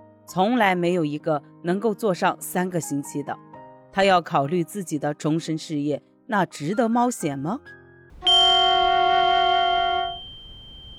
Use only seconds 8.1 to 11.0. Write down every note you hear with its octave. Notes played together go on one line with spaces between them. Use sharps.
F#4 F5 G7